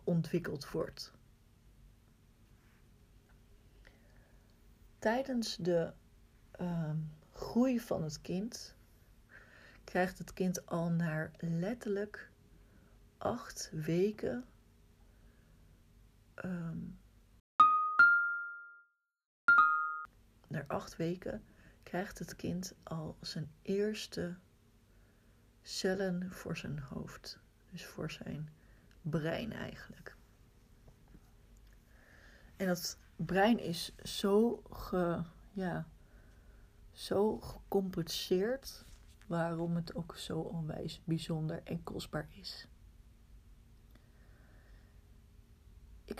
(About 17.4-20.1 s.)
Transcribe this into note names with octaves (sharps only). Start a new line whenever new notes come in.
D#6
F6
F6
D#6